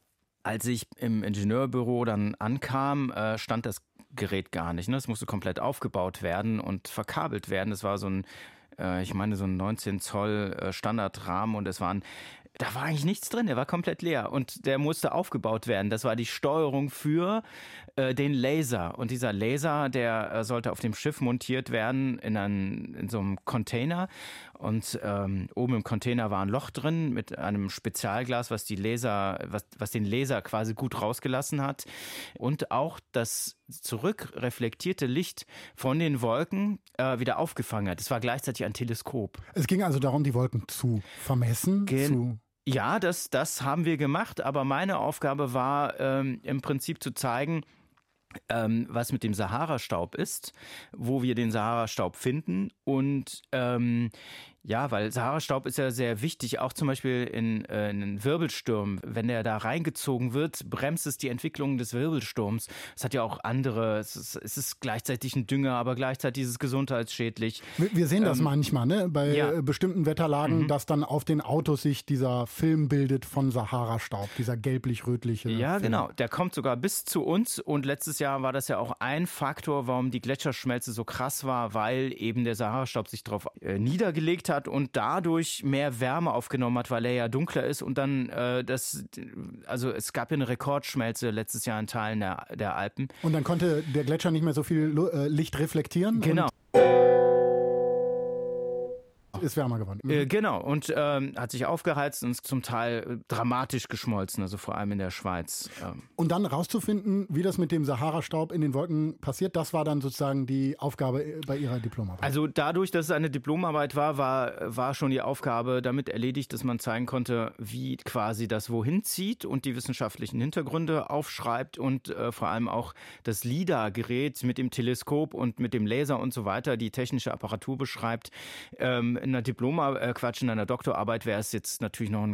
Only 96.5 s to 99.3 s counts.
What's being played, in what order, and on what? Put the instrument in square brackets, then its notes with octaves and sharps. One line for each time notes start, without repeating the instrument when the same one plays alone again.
[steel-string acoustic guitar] B2 F3 B3 F#4 B4 G5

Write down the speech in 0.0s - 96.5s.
als ich im Ingenieurbüro dann ankam, äh, stand das Gerät gar nicht. Ne? Es musste komplett aufgebaut werden und verkabelt werden. Das war so ein äh, ich meine, so ein 19 Zoll äh, Standardrahmen und es waren da war eigentlich nichts drin, der war komplett leer und der musste aufgebaut werden. Das war die Steuerung für äh, den Laser und dieser Laser, der äh, sollte auf dem Schiff montiert werden in, einen, in so einem Container und ähm, oben im Container war ein Loch drin mit einem Spezialglas, was die Laser, was, was den Laser quasi gut rausgelassen hat und auch das zurückreflektierte Licht von den Wolken äh, wieder aufgefangen hat. Es war gleichzeitig ein Teleskop. Es ging also darum, die Wolken zu vermessen, Gen zu ja, das, das haben wir gemacht, aber meine Aufgabe war ähm, im Prinzip zu zeigen, ähm, was mit dem Sahara-Staub ist, wo wir den Sahara-Staub finden und ähm, ja, weil Sahara-Staub ist ja sehr wichtig, auch zum Beispiel in, äh, in Wirbelstürmen. Wenn der da reingezogen wird, bremst es die Entwicklung des Wirbelsturms. Es hat ja auch andere, es ist, es ist gleichzeitig ein Dünger, aber gleichzeitig ist es gesundheitsschädlich. Wir, wir sehen das ähm, manchmal, ne? Bei ja. bestimmten Wetterlagen, mhm. dass dann auf den Autos sich dieser Film bildet von Sahara-Staub, dieser gelblich-rötliche. Ja, Film. genau. Der kommt sogar bis zu uns und letztes Jahr war das ja auch ein Faktor, warum die Gletscherschmelze so krass war, weil eben der Sahara-Staub sich darauf äh, niedergelegt hat hat und dadurch mehr Wärme aufgenommen hat, weil er ja dunkler ist und dann äh, das, also es gab ja eine Rekordschmelze letztes Jahr in Teilen der, der Alpen. Und dann konnte der Gletscher nicht mehr so viel äh, Licht reflektieren genau.